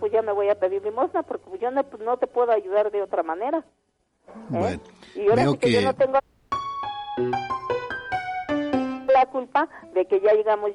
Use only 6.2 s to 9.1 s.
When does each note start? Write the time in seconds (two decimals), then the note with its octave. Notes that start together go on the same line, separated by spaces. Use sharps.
6.52 C#6
6.83 G#5
7.17 B2
7.33 G5
7.50 C6
7.70 B4
7.90 G6
8.12 F#5
8.49 D4
8.73 C4